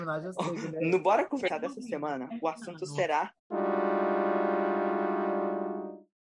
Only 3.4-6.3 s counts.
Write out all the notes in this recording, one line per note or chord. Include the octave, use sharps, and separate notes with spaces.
G3 G#3 D4 D#4 F4 F#4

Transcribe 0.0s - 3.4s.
Eu sei, né? no Bora Conversar dessa semana, o assunto será.